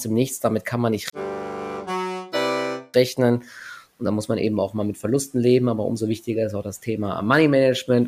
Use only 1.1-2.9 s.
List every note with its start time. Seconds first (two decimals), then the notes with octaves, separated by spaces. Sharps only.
1.15 D2 G2 D3 G3 G4
1.87 F#3
2.33 C3 E4 B4 D5